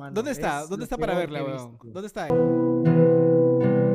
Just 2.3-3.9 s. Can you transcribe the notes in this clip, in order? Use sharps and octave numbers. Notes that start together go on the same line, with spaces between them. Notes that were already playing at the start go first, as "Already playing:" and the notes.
Already playing: C3 E3 B3
C3 E3 B3
C3 G3 B3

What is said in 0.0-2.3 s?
mano. ¿Dónde está? es ¿Dónde está para verla, weón? ¿Dónde está?